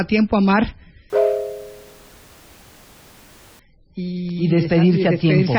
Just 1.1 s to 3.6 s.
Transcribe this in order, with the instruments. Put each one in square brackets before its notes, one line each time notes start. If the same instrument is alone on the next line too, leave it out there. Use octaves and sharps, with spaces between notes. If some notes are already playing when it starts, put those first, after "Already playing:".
[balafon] G#4 C5 D#5 E5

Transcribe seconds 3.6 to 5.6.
Y, Y despedirse a despedirse tiempo.